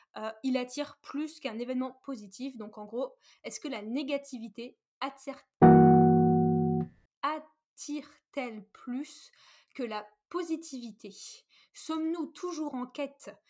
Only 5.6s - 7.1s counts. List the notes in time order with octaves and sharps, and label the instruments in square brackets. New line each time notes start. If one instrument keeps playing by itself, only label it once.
[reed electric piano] G2 E3 A#3 F#4 F#5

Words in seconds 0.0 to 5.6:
euh, il attire plus qu'un événement positif. Donc en gros, est-ce que la négativité attire-